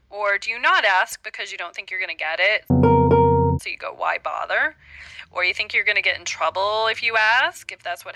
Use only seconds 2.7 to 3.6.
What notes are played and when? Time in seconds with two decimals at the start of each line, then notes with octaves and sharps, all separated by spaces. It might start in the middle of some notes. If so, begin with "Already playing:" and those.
Already playing: F2 C#3 F#3 B3
2.83 A#4
3.11 A#4